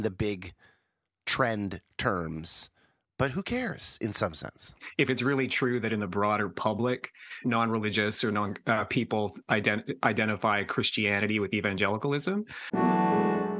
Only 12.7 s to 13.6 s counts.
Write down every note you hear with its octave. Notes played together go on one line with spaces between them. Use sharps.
E3 F#3 A3 D4 F#4
G#3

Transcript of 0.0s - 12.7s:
the big trend terms, but who cares in some sense? if it's really true that in the broader public, non-religious or non uh, people ident- identify Christianity with evangelicalism,